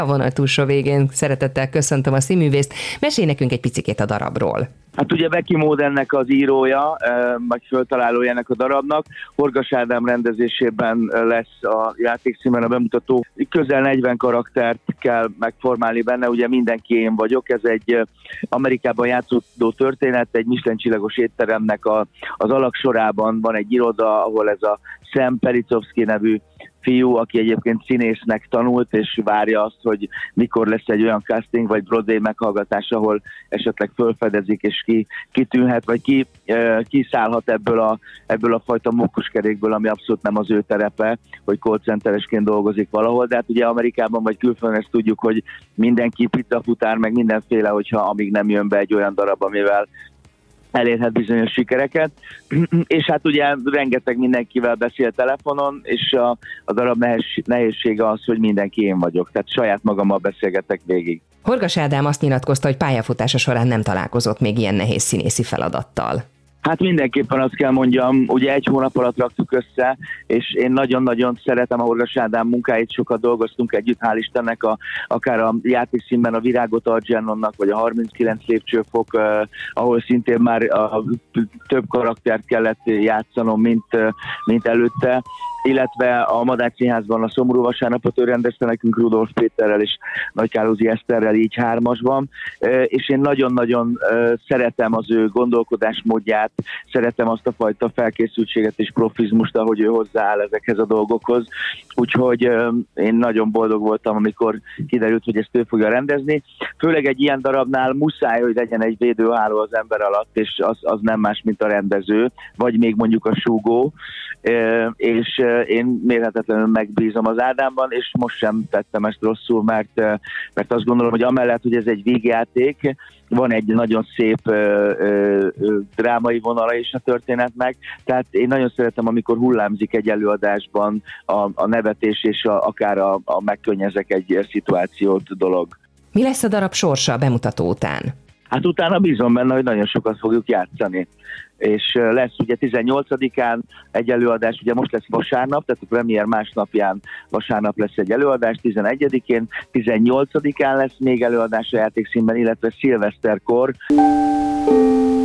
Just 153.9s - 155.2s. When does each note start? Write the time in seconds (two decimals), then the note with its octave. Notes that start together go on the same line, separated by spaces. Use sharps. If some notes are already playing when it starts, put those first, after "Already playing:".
Already playing: D4 A4
153.98 G5
154.67 C4 A4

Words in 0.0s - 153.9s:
A vonal túlsó végén szeretettel köszöntöm a színművészt. Mesélj nekünk egy picikét a darabról. Hát ugye Becky Mód ennek az írója, vagy föltalálója ennek a darabnak. Horgas Ádám rendezésében lesz a játékszínben a bemutató. Közel 40 karaktert kell megformálni benne, ugye mindenki én vagyok. Ez egy Amerikában játszódó történet, egy Michelin csillagos étteremnek a, az alaksorában van egy iroda, ahol ez a Sam Pericovsky nevű fiú, aki egyébként színésznek tanult, és várja azt, hogy mikor lesz egy olyan casting vagy Broadway meghallgatás, ahol esetleg felfedezik, és ki kitűnhet, vagy ki, uh, kiszállhat ebből a, ebből a fajta mókuskerékből, ami abszolút nem az ő terepe, hogy call centeresként dolgozik valahol, de hát ugye Amerikában vagy külföldön ezt tudjuk, hogy mindenki pizzafutár, meg mindenféle, hogyha amíg nem jön be egy olyan darab, amivel elérhet bizonyos sikereket, és hát ugye rengeteg mindenkivel beszél telefonon, és a, a darab nehézsége az, hogy mindenki én vagyok, tehát saját magammal beszélgetek végig. Horgas Ádám azt nyilatkozta, hogy pályafutása során nem találkozott még ilyen nehéz színészi feladattal. Hát mindenképpen azt kell mondjam, ugye egy hónap alatt raktuk össze, és én nagyon-nagyon szeretem a Horgas Ádám munkáit, sokat dolgoztunk együtt, hál' Istennek, a, akár a játékszínben a Virágot Argyennonnak, vagy a 39 lépcsőfok, uh, ahol szintén már a, több karaktert kellett játszanom, mint, mint előtte illetve a Madács Színházban a Szomorú Vasárnapot ő rendezte nekünk Rudolf Péterrel és Nagykálózi Eszterrel így hármasban, és én nagyon-nagyon szeretem az ő gondolkodásmódját, szeretem azt a fajta felkészültséget és profizmust, ahogy ő hozzááll ezekhez a dolgokhoz, úgyhogy én nagyon boldog voltam, amikor kiderült, hogy ezt ő fogja rendezni. Főleg egy ilyen darabnál muszáj, hogy legyen egy védőháló az ember alatt, és az, az nem más, mint a rendező, vagy még mondjuk a súgó, és én mérhetetlenül megbízom az Ádámban, és most sem tettem ezt rosszul, mert, mert azt gondolom, hogy amellett, hogy ez egy végjáték, van egy nagyon szép ö, ö, drámai vonala is a történetnek, tehát én nagyon szeretem, amikor hullámzik egy előadásban a, a nevetés és a, akár a, a megkönnyezek egy szituációt dolog. Mi lesz a darab sorsa a bemutató után? Hát utána bízom benne, hogy nagyon sokat fogjuk játszani és lesz ugye 18-án egy előadás, ugye most lesz vasárnap, tehát a premier másnapján vasárnap lesz egy előadás, 11-én, 18-án lesz még előadás a játékszínben, illetve szilveszterkor